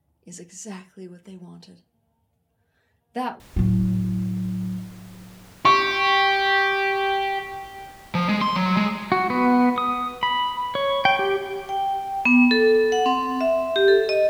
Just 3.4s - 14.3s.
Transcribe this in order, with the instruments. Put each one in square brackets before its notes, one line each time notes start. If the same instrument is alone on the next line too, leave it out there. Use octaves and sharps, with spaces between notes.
[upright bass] A2 F#3
[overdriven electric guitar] G4 [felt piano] C#6
[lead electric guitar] F3
G#3
C6
F#3
G#3
[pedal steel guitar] F#4
B3
D#6
B5
C#5
G5
G4
[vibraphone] G5
B3
A4
F#5
C4
E5
G4
A4
D#5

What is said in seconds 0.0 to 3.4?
is exactly what they wanted. That